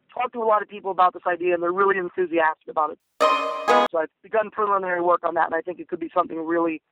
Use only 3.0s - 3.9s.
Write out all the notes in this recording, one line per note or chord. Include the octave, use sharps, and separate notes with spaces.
D5 D#5 C6
G#3 B3 F4 G#4